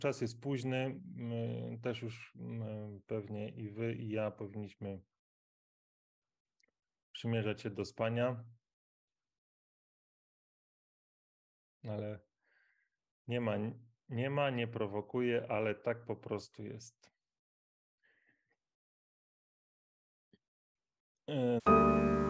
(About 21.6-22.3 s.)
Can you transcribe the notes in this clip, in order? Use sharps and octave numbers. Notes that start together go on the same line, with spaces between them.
D2 D3 G3 A#3 D#6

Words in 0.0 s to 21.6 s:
czas jest późny, też już pewnie i wy, i ja powinniśmy przymierzać się do spania. Ale nie ma, nie ma, nie prowokuje, ale tak po prostu jest. E,